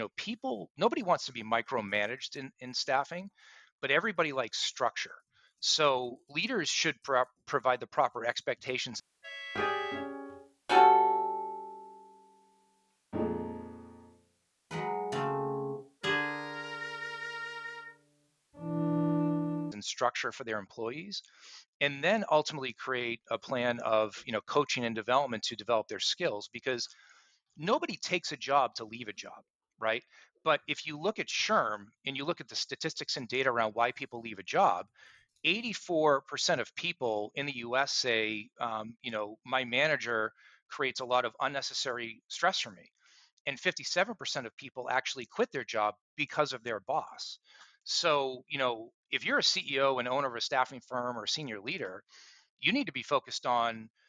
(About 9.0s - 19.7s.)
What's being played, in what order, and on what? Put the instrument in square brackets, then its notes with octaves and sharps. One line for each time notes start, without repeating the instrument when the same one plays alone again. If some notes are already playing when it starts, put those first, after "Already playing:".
[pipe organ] C#5 E5
[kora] G4 G#4 D5 [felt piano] F6
[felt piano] C#4
[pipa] G3 C#4 F#4 A4
[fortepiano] F2 A#2 F3 G#3 D#4
[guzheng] F#3 G#3 B4
C#3 A3 C4
[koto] D3 G#4 A5 [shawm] A#4
[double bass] E3 D4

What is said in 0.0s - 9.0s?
know, people, nobody wants to be micromanaged in, in staffing, but everybody likes structure. So leaders should pro- provide the proper expectations